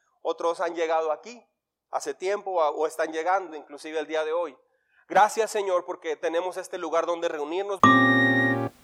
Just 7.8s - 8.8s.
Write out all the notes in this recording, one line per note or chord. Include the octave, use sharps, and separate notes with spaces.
A#2 C4 C#4 G4 D6 A#6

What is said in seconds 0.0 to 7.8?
otros han llegado aquí hace tiempo o están llegando, inclusive el día de hoy. Gracias Señor porque tenemos este lugar donde reunirnos.